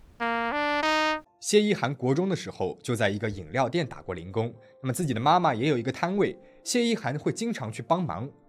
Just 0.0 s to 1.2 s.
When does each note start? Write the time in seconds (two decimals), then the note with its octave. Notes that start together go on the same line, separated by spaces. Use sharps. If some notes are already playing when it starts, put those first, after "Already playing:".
0.21 A#3
0.52 D4
0.83 D#4